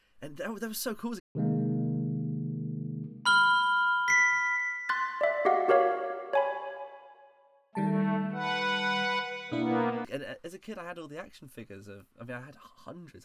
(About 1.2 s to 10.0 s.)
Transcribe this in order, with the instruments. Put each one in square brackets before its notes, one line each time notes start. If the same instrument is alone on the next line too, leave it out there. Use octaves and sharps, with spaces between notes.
[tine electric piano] C3 D#3 G#3 A#3
[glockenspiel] B5 F6 G7
B6 C7
[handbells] C6 F#6 A6
D5 E5
F#4 G4 D#5 F5 F#5
F#4 G4 A#4 C#5 F5
C#5 G#5 B5
[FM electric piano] D#3 G3 A5 [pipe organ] A3
[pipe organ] B4 F#5
[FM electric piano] B2 D4 E4 [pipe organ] A#3 B3